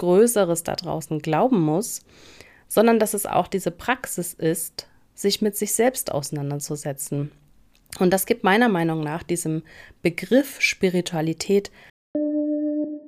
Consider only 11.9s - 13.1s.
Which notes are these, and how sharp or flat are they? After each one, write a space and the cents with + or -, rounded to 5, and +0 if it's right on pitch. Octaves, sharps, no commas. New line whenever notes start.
D4 +30